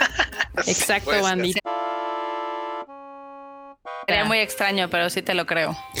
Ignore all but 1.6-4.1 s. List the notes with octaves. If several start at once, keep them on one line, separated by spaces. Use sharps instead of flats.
E4 F4 A4 D5 E5 F5
C#4
B4 D#5 F5 G5 C#6